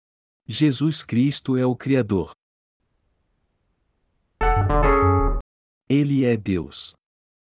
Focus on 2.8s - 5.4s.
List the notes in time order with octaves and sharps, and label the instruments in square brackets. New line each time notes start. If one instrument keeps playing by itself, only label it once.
[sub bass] E1 [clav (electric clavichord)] A4 F#5
[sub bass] G2
[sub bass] E1 [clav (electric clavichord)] D3
[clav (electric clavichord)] C#4 G#4 A4
[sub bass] F#2
D#1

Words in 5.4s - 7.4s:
Ele é Deus.